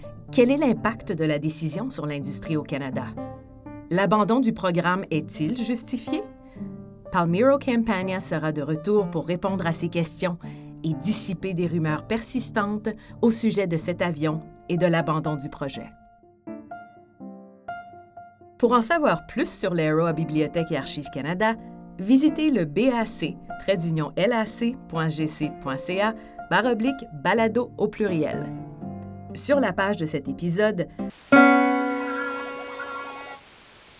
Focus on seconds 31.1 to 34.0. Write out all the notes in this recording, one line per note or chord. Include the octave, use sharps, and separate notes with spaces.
B3 C#4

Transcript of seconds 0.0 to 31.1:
Quel est l'impact de la décision sur l'industrie au Canada? L'abandon du programme est-il justifié? Palmiro Campagna sera de retour pour répondre à ces questions et dissiper des rumeurs persistantes au sujet de cet avion et de l'abandon du projet. Pour en savoir plus sur l'Aero à Bibliothèque et Archives Canada, visitez le BAC, lac.gc.ca, baroblique balado au pluriel. Sur la page de cet épisode,